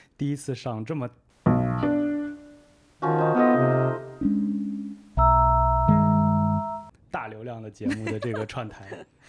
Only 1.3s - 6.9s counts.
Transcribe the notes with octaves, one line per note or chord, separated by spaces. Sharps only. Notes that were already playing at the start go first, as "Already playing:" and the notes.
B1
D4
D#3 F3 C#4 F#4
D#4 C5
B3 F4 A4 D#5
C3
G#3 C#4 D4
B1 E5 A#5 E6
G2 D#3 G#3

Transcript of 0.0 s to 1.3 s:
第一次上这么